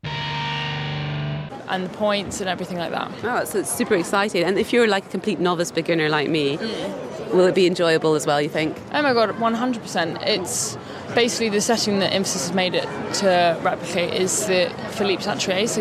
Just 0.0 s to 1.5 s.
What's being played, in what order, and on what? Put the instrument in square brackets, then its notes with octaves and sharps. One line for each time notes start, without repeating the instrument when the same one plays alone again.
[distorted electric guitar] D2 A#4